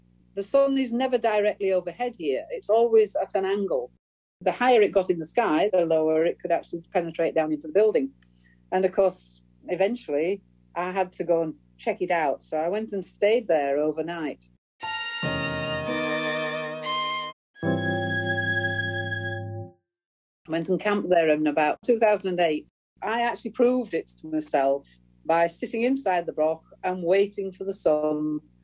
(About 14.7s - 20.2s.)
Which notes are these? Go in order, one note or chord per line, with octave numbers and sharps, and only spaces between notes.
A5 A#5 F6
F1 E2 D#3 C#4 D#5
B3 D#4 D6 A6
C6
G#2 E3 G3 C4 F4 C#5 G5 G#6